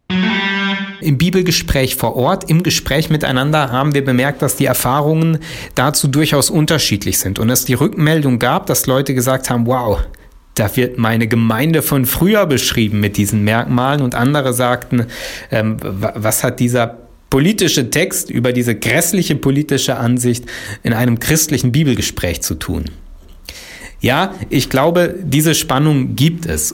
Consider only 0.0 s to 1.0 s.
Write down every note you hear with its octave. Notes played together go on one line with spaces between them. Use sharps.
F#3
A3
G3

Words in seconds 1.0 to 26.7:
Im Bibelgespräch vor Ort, im Gespräch miteinander haben wir bemerkt, dass die Erfahrungen dazu durchaus unterschiedlich sind und es die Rückmeldung gab, dass Leute gesagt haben, wow, da wird meine Gemeinde von früher beschrieben mit diesen Merkmalen und andere sagten, ähm, was hat dieser politische Text über diese grässliche politische Ansicht in einem christlichen Bibelgespräch zu tun? Ja, ich glaube, diese Spannung gibt es.